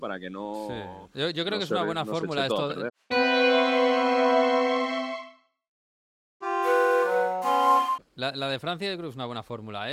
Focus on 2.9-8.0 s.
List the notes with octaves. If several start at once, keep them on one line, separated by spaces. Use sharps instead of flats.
B3 C4 B4 E5 C6 C#6
F4 G4
B4
F#3
B3 C#4 C6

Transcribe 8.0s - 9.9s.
la de Francia yo creo que es una buena fórmula.